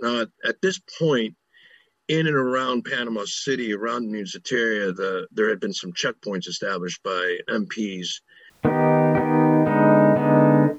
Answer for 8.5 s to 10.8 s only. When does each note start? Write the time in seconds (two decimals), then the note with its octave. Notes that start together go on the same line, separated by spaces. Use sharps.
8.65 D#3 B3 D#4 G4
9.15 D#3 B3 D#4 G4
9.66 D3 G#3 B3 D#4
10.16 D3 G#3 B3 D#4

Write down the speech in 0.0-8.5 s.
Now, at, at this point, in and around Panama City, around New Newsateria, the, there had been some checkpoints established by MPs,